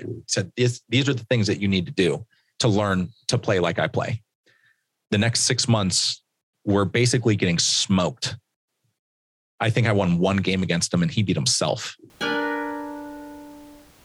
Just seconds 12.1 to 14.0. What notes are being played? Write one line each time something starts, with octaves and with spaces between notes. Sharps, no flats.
D4 A#4 B4 G#5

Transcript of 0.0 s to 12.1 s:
He said, these, these are the things that you need to do to learn to play like I play. The next six months, we're basically getting smoked. I think I won one game against him and he beat himself.